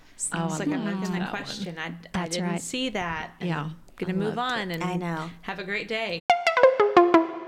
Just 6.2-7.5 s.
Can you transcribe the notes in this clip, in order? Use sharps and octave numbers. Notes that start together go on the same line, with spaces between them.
F5
E5
B4
C5
G#4
F4
E4